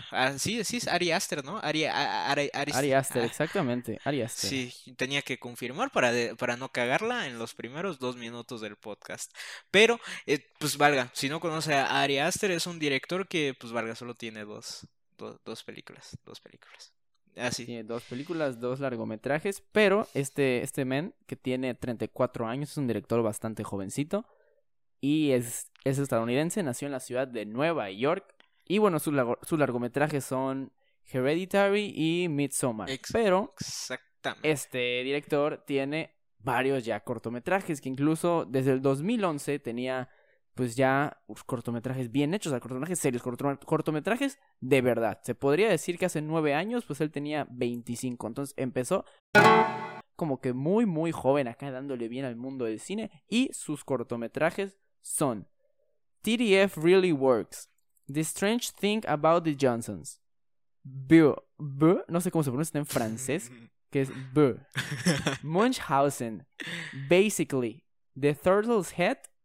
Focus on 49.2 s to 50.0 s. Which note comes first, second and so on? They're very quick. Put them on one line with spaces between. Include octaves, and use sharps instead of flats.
G#3 E3 F#3 A3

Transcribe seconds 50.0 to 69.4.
como que muy muy joven acá dándole bien al mundo del cine y sus cortometrajes son TDF Really Works, The Strange Thing About the Johnsons, B, B no sé cómo se pronuncia en francés, que es B. Munchausen, Basically, The Turtle's Head